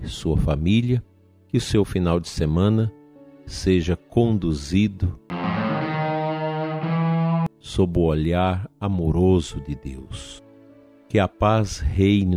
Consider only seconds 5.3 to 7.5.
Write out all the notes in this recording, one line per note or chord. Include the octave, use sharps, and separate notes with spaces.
F2
G#2
A2
D#3
D#3
E3